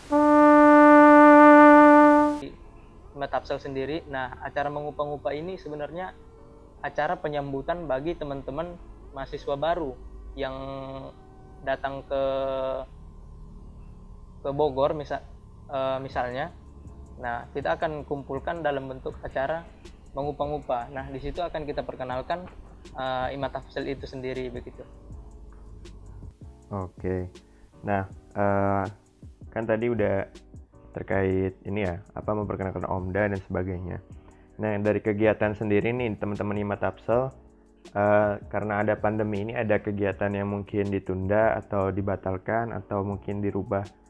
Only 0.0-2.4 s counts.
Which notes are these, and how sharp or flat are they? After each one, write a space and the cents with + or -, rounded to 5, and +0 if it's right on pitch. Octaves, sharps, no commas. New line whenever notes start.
D4 +15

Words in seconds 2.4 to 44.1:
Metapsel sendiri. Nah, acara mengupa-ngupa ini sebenarnya acara penyambutan bagi teman-teman mahasiswa baru yang datang ke ke Bogor misal uh, misalnya. Nah, kita akan kumpulkan dalam bentuk acara mengupa-ngupa. Nah, di situ akan kita perkenalkan uh, Imat Tafsel itu sendiri begitu. Oke. Nah, uh, kan tadi udah terkait ini ya apa memperkenalkan Omda dan sebagainya. Nah dari kegiatan sendiri nih teman-teman Ima Tapsel uh, karena ada pandemi ini ada kegiatan yang mungkin ditunda atau dibatalkan atau mungkin dirubah